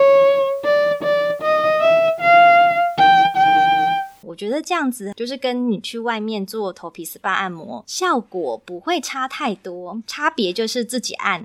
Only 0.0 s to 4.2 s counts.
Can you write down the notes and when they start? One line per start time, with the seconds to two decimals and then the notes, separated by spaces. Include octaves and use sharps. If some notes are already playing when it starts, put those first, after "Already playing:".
Already playing: C#5
0.65 D5
1.04 D5
1.42 D#5
1.81 E5
2.21 F5
2.98 G5
3.37 G5